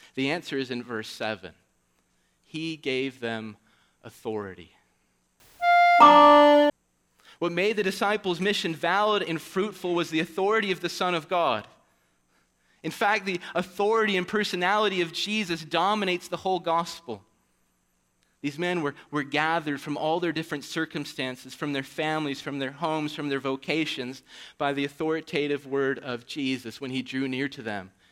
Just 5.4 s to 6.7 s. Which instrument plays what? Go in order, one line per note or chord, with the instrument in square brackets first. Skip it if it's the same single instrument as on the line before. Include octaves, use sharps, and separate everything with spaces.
[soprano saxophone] F5
[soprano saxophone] D4 [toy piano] A#5 D6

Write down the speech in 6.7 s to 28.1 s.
What made the disciples' mission valid and fruitful was the authority of the Son of God. In fact, the authority and personality of Jesus dominates the whole gospel. These men were, were gathered from all their different circumstances, from their families, from their homes, from their vocations, by the authoritative word of Jesus when he drew near to them.